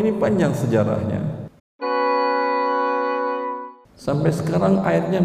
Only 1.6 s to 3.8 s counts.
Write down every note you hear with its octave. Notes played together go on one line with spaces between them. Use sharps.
B3 C#4 F#4 B4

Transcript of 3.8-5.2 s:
Sampai sekarang airnya